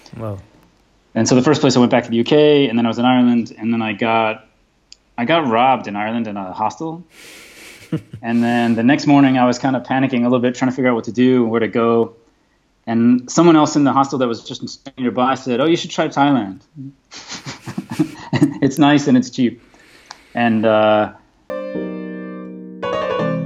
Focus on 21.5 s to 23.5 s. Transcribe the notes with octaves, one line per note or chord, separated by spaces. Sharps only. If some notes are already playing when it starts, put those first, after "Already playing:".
Already playing: G3 B3 D4 C5 D5
F#3 B3 D#4 G4 A#4
B4 C#5
C#5 D#5
C5 D5
B4 C#5
C3 E3 G#3 C4 C5 D5